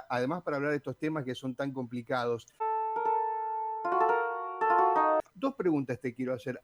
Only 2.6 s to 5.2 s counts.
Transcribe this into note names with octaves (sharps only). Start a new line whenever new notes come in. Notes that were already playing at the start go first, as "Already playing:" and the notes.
Already playing: A4
A#4
A4
F4
F#4
A4
A#4
A4
F4
F#4
D#4